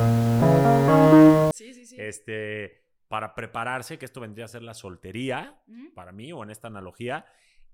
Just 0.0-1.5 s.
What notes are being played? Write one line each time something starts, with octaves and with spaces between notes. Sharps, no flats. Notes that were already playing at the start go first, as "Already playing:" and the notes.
Already playing: A#2
C#3 E3
A#3
D#3 C#4
D#4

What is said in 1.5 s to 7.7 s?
Sí, sí, sí. Este, para prepararse, que esto vendría a ser la soltería, para mí, o en esta analogía,